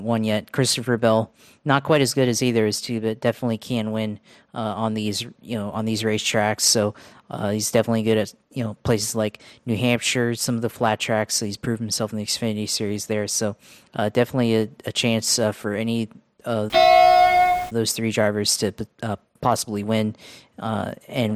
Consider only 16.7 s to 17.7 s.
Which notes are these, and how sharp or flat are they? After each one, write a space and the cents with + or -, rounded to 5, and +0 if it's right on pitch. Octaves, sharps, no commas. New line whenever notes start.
F#4 -40 E5 +0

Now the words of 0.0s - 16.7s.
won yet. Christopher Bell, not quite as good as either as two, but definitely can win uh, on these you know on these racetracks. So uh, he's definitely good at you know places like New Hampshire, some of the flat tracks. So he's proven himself in the Xfinity Series there. So uh, definitely a, a chance uh, for any of